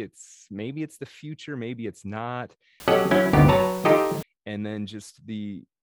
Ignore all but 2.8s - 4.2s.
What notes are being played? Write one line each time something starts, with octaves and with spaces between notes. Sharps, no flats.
F#3 C#4 G4 A4 D#5 F#5
F#3 C#4 E4
G1 D2 C3 B3 D#4 G4
F#3 B4 C#5 A5 A#5
D#4 F4 G4 A4 D#5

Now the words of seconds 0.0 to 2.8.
It's maybe it's the future maybe it's not.